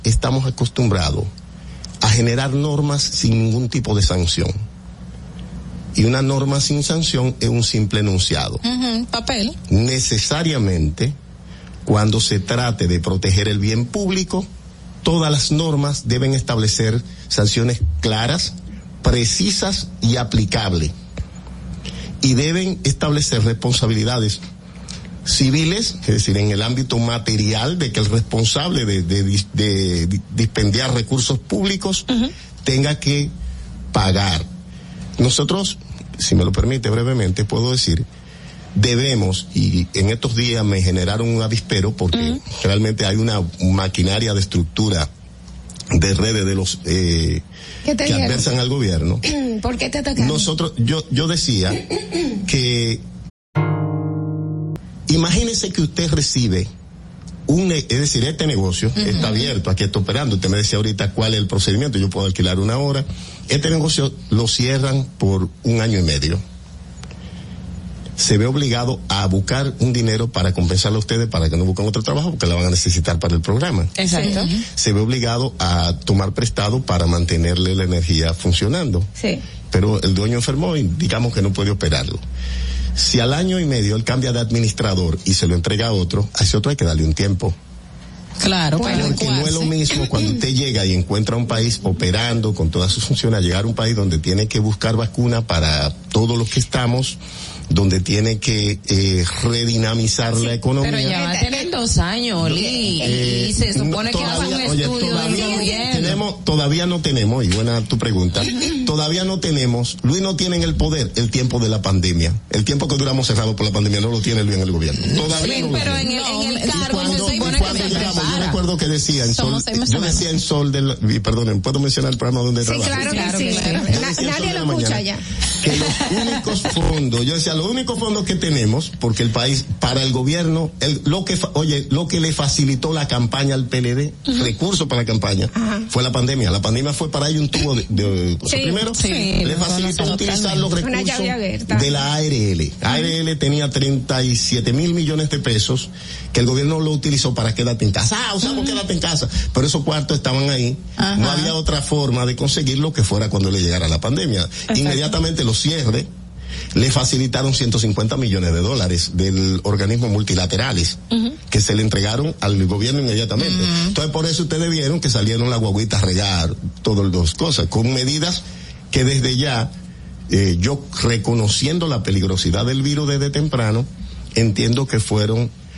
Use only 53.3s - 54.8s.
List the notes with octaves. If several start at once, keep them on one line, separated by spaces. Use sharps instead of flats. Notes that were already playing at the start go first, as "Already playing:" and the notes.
G#2 D3 D#3 F4 F#4 G#4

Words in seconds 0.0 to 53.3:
estamos acostumbrados a generar normas sin ningún tipo de sanción? Y una norma sin sanción es un simple enunciado Papel. necesariamente cuando se trate de proteger el bien público, todas las normas deben establecer sanciones claras, precisas y aplicables. Y deben establecer responsabilidades civiles, es decir, en el ámbito material de que el responsable de, de dis- de di- dispendiar recursos públicos tenga que pagar. Nosotros, si me lo permite brevemente, puedo decir, debemos, y en estos días me generaron un avispero porque realmente hay una maquinaria de estructura de redes de los eh, ¿Qué te que adversan al gobierno. ¿Por qué te atacaron? Nosotros, yo, yo decía que